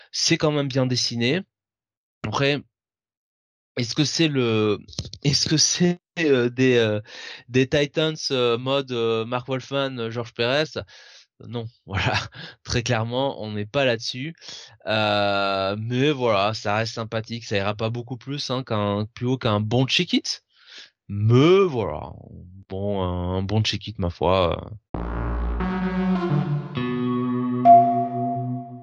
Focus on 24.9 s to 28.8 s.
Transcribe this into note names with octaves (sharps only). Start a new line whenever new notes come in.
A#1
F#3
F#3
F4
D3
B2
F5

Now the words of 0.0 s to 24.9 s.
C'est quand même bien dessiné. Après, est-ce que c'est le, est-ce que c'est euh, des euh, des Titans euh, mode Mark Wolfman, George Perez? Non, voilà, très clairement, on n'est pas là-dessus. mais voilà, ça reste sympathique, ça ira pas beaucoup plus hein, qu'un plus haut qu'un bon check it. Mais voilà, bon un bon check it ma foi.